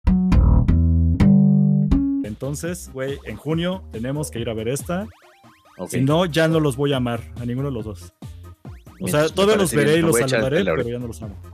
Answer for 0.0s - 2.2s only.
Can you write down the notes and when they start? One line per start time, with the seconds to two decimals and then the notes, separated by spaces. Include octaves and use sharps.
0.07 F#3
0.32 D#1 A#1
0.68 E2
1.20 D3 G3
1.91 C#4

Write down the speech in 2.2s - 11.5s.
Entonces, güey, en junio tenemos que ir a ver esta. Si no, ya no los voy a amar a ninguno de los dos. O Mientras sea, todavía los bien, veré y los saludaré, pero ya no los amo.